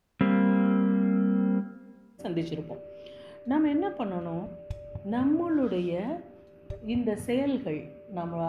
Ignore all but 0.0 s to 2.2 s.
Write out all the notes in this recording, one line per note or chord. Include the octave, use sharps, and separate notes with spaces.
G3 A#3 C4